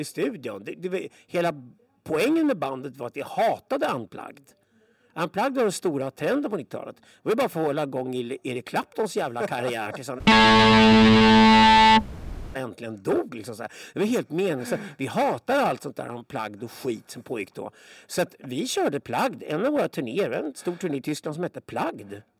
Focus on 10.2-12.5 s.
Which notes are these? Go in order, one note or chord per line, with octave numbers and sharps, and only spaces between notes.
A3 C#5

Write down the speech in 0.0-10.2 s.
i studion. Det, det hela poängen med bandet var att vi hatade Unplugged. Unplugged var den stora trenden på 90-talet. Det var ju bara för att hålla igång Il- Eric Claptons jävla karriär tills han